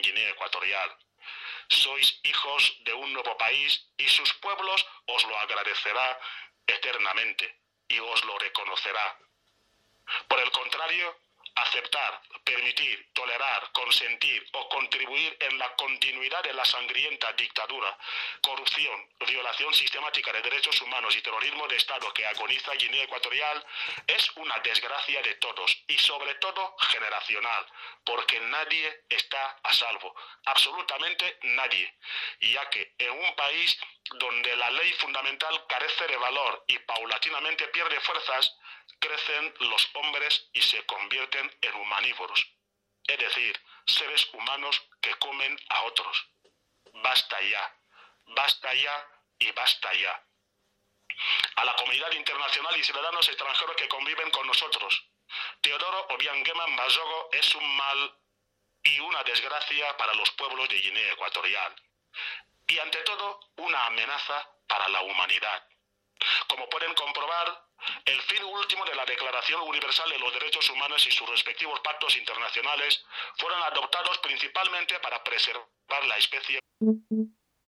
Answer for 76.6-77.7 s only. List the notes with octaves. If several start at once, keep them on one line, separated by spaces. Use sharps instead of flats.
A3
A3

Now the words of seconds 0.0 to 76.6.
Guinea Ecuatorial. Sois hijos de un nuevo país y sus pueblos os lo agradecerá eternamente y os lo reconocerá. Por el contrario, aceptar, permitir, tolerar, consentir o contribuir en la continuidad de la sangrienta dictadura, corrupción, violación sistemática de derechos humanos y terrorismo de Estado que agoniza Guinea Ecuatorial es una desgracia de todos y sobre todo generacional, porque nadie está a salvo, absolutamente nadie, ya que en un país donde la ley fundamental carece de valor y paulatinamente pierde fuerzas, crecen los hombres y se convierten en humanívoros, es decir, seres humanos que comen a otros. Basta ya, basta ya y basta ya. A la comunidad internacional y ciudadanos extranjeros que conviven con nosotros, Teodoro Obiangema Mbazogo es un mal y una desgracia para los pueblos de Guinea Ecuatorial y ante todo una amenaza para la humanidad. Como pueden comprobar, el fin último de la Declaración Universal de los Derechos Humanos y sus respectivos pactos internacionales fueron adoptados principalmente para preservar la especie